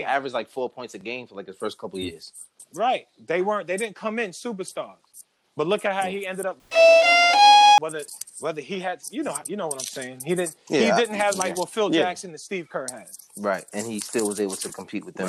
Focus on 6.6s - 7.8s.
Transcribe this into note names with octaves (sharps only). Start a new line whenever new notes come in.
E5
F5
G#5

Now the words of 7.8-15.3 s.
Whether whether he had, you know, you know what I'm saying. He didn't. Yeah, he didn't have like yeah. what Phil Yeah. Jackson and Steve Kerr had, Right, and he still was able to compete with them.